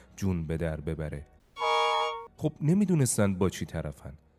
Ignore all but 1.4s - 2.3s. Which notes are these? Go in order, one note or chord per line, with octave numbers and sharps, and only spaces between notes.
A#4 D#5 G#5 B5 C#6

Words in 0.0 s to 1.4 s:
جون به در ببره.